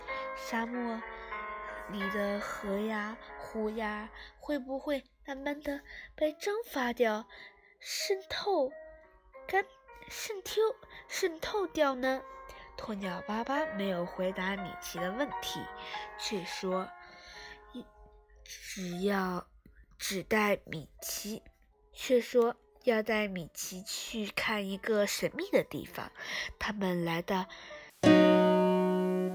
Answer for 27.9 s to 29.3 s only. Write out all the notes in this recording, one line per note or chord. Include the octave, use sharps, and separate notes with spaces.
F#3 D#4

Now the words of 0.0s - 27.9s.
沙漠里的河呀、湖呀，会不会慢慢的被蒸发掉、渗透、干、渗透、渗透掉呢？鸵鸟巴巴没有回答米奇的问题，却说：“只要只带米奇。”却说要带米奇去看一个神秘的地方。他们来到